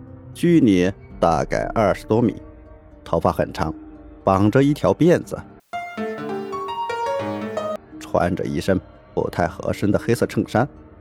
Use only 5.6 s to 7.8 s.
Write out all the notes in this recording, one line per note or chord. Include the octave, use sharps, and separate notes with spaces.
F5
A3
D3
G4
C#6
A#5
A#4
C#5
G#2
A3
D#5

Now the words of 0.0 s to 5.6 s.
距离。大概二十多米，头发很长，绑着一条辫子，